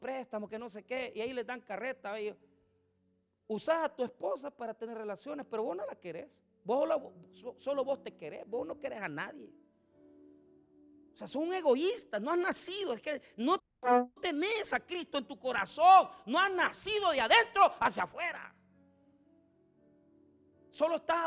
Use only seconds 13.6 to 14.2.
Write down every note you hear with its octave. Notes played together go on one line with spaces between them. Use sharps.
B3